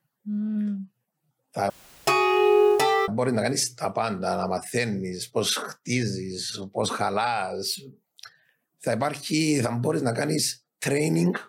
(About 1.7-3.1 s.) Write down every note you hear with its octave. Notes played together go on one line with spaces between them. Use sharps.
F#4 G#4
G4 A4